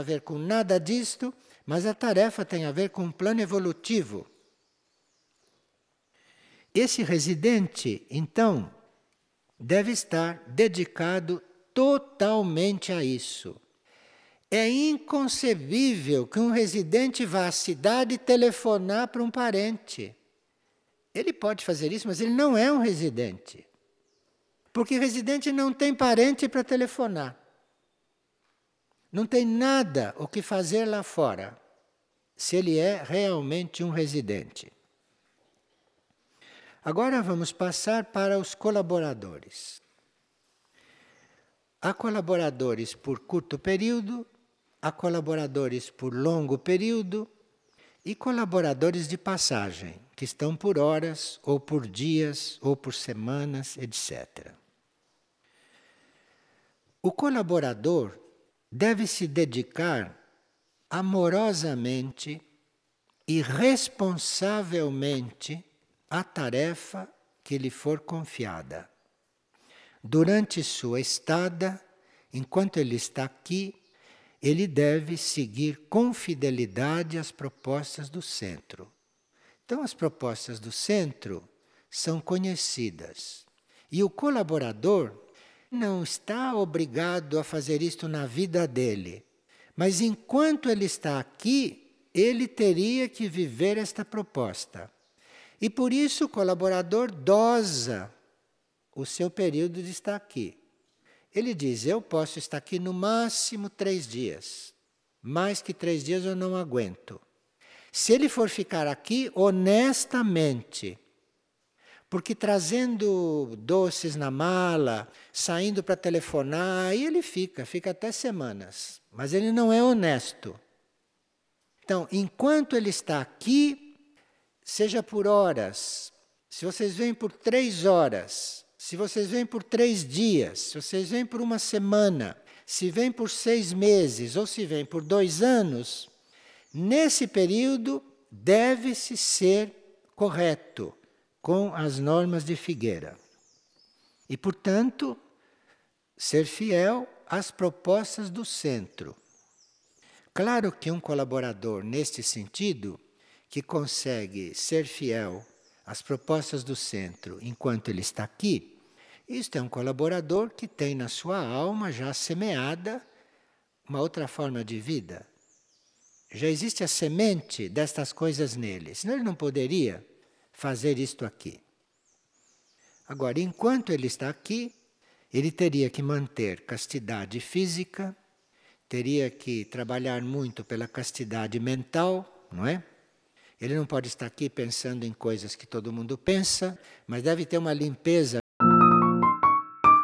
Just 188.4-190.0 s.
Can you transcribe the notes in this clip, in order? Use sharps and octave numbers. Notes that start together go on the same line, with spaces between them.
A#2 F3 E6
E6
D#6
D#6
C#6
C6
C#6
D6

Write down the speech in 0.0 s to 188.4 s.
ver com nada disto, mas a tarefa tem a ver com um plano evolutivo. Esse residente, então, deve estar dedicado totalmente a isso. É inconcebível que um residente vá à cidade telefonar para um parente. Ele pode fazer isso, mas ele não é um residente. Porque residente não tem parente para telefonar. Não tem nada o que fazer lá fora, se ele é realmente um residente. Agora vamos passar para os colaboradores. Há colaboradores por curto período, há colaboradores por longo período e colaboradores de passagem, que estão por horas, ou por dias, ou por semanas, etc. O colaborador deve se dedicar amorosamente e responsavelmente à tarefa que lhe for confiada. Durante sua estada, enquanto ele está aqui, ele deve seguir com fidelidade as propostas do centro. Então, as propostas do centro são conhecidas. E o colaborador não está obrigado a fazer isto na vida dele. Mas enquanto ele está aqui, ele teria que viver esta proposta. E por isso o colaborador dosa o seu período de estar aqui. Ele diz: Eu posso estar aqui no máximo três dias. Mais que três dias eu não aguento. Se ele for ficar aqui honestamente, porque trazendo doces na mala, saindo para telefonar, aí ele fica, fica até semanas. Mas ele não é honesto. Então, enquanto ele está aqui, seja por horas, se vocês vêm por três horas, se vocês vêm por três dias, se vocês vêm por uma semana, se vêm por seis meses ou se vêm por dois anos, nesse período deve-se ser correto com as normas de Figueira. E, portanto, ser fiel às propostas do centro. Claro que um colaborador neste sentido, que consegue ser fiel às propostas do centro enquanto ele está aqui, isto é um colaborador que tem na sua alma já semeada uma outra forma de vida. Já existe a semente destas coisas nele, senão ele não poderia fazer isto aqui. Agora, enquanto ele está aqui, ele teria que manter castidade física, teria que trabalhar muito pela castidade mental, não é? Ele não pode estar aqui pensando em coisas que todo mundo pensa, mas deve ter uma limpeza